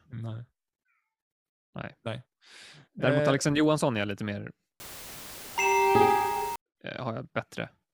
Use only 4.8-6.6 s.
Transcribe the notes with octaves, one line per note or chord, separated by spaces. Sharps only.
G4 A#5 C7 E7
G#4